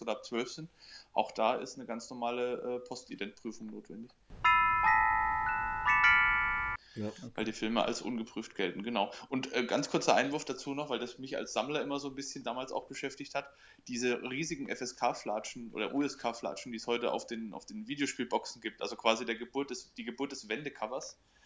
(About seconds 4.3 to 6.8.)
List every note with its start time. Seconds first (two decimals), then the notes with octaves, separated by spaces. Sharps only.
4.44 B5 E6 A6 C7 D#7
4.83 G#5 A5 D#6 A#6 B6
5.46 F#6 E7
5.86 B5 D6 A6 B6 C#7 E7
6.04 F6 A6 B6 C#7 D7 F#7